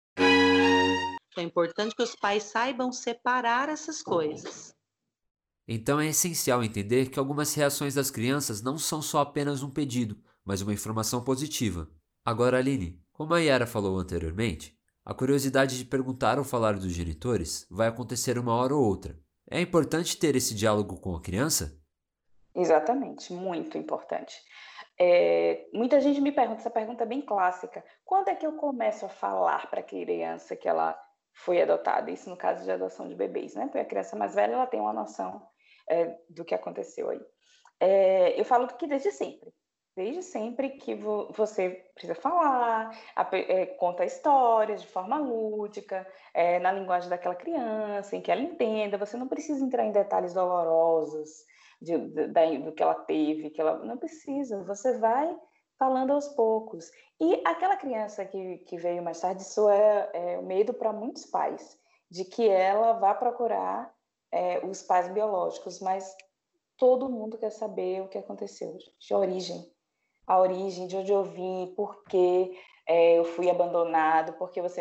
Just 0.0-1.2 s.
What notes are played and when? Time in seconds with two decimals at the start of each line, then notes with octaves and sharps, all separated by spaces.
0.19 F#2 G#5 B5
0.62 A#5